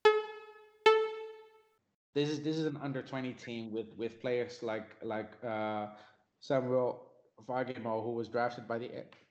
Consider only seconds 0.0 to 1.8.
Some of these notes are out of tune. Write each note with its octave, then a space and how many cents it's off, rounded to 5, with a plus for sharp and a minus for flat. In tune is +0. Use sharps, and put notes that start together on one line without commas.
A4 -45
A4 -5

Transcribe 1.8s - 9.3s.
This is this is an under twenty team with with players like like uh, Samuel Fagemo, who was drafted by the